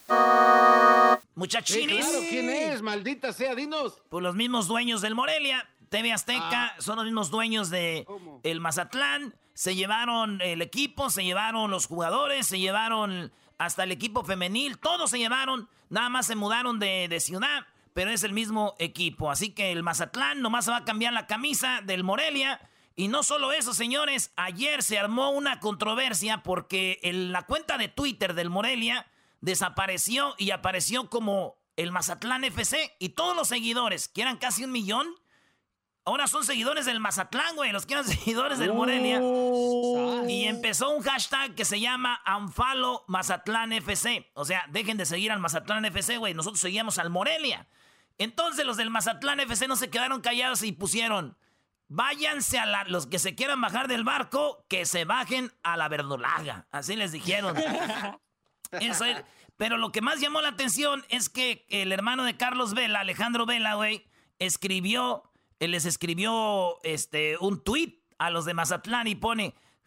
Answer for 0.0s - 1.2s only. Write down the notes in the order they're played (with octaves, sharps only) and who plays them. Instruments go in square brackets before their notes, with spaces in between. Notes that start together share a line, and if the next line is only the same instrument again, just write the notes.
[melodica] A#3 B3 F#4 D#5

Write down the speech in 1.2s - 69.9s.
Muchachines. claro, ¿quién es? Maldita sea, dinos. Pues los mismos dueños del Morelia. TV Azteca son los mismos dueños de el Mazatlán. Se llevaron el equipo, se llevaron los jugadores, se llevaron hasta el equipo femenil. Todos se llevaron. Nada más se mudaron de, de ciudad, pero es el mismo equipo. Así que el Mazatlán nomás se va a cambiar la camisa del Morelia. Y no solo eso, señores, ayer se armó una controversia porque en la cuenta de Twitter del Morelia desapareció y apareció como el Mazatlán FC y todos los seguidores, que eran casi un millón, ahora son seguidores del Mazatlán, güey, los que eran seguidores del Morelia. Y empezó un hashtag que se llama Anfalo Mazatlán FC. O sea, dejen de seguir al Mazatlán FC, güey, nosotros seguíamos al Morelia. Entonces los del Mazatlán FC no se quedaron callados y pusieron... Váyanse a la, los que se quieran bajar del barco, que se bajen a la verdolaga. Así les dijeron. pero lo que más llamó la atención es que el hermano de Carlos Vela, Alejandro Vela, güey, escribió, les escribió este, un tweet a los de Mazatlán y pone,